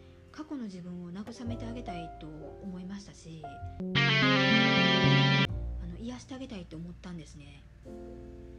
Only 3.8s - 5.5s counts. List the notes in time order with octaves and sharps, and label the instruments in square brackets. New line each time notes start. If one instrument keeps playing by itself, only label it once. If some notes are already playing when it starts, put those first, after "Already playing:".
Already playing: [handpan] F#3
[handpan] C#3 [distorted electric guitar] A#3
[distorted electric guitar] A3
[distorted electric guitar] G#3 [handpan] C4
[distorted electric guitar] G3
[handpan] A3
F#3
C#3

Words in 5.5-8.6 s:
あの癒してあげたいと思ったんですね